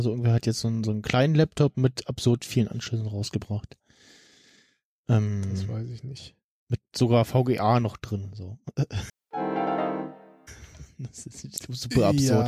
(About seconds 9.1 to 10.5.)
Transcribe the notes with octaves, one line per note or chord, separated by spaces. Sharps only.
D#3 G3 C4 E4 A4 F#5 G#5
F5 G5
F5 G5
D#5 F5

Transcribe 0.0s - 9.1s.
so. Irgendwer hat jetzt so einen, so einen kleinen Laptop mit absurd vielen Anschlüssen rausgebracht. Ähm, Das weiß ich nicht. mit sogar VGA noch drin, so.